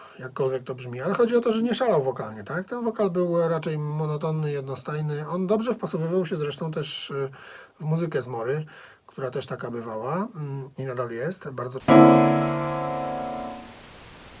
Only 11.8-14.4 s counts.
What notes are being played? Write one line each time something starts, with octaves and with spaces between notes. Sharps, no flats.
D3 A#3 C4 C#4 E4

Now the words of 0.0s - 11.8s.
jakkolwiek to brzmi. Ale chodzi o to, że nie szalał wokalnie, tak? Ten wokal był raczej monotonny, jednostajny. On dobrze wpasowywał się zresztą też y, w muzykę Zmory, która też taka bywała mm, i nadal jest bardzo